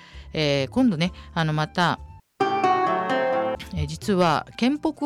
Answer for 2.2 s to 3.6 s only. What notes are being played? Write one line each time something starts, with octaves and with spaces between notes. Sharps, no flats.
A2 G4
F#4
F#3 A3
C4
A2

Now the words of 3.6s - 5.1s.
えー、実は建北